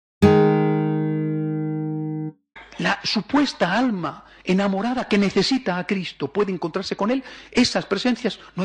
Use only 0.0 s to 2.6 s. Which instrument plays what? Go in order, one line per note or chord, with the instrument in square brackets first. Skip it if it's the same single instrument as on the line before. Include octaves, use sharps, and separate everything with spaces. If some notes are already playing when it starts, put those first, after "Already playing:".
[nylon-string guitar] D#3 G#3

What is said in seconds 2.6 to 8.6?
la supuesta alma enamorada que necesita a Cristo puede encontrarse con Él, esas presencias no